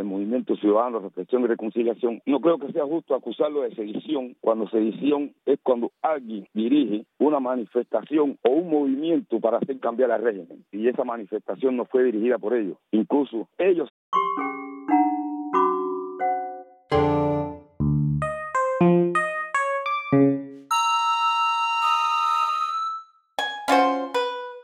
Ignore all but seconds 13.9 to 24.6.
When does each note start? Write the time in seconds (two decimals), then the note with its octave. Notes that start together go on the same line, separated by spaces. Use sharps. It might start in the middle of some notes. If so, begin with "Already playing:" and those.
14.13 G4 C6 C#6
14.37 C#4 G#4 G5
14.88 D4 D#4 F#5 A#5
15.53 C#4 F#4 B5 D6
16.20 C5 F#5
16.92 F2 D3 D4 G#4 A4 G5 C6
17.80 D2
18.22 D#5
18.55 C5
18.81 F3
19.15 D#5
19.54 C#5
19.86 D6
20.13 C#3
20.71 A#5 E6
21.82 D#6
23.39 G#5
23.68 C#4 F4 F#4 C5
24.14 B4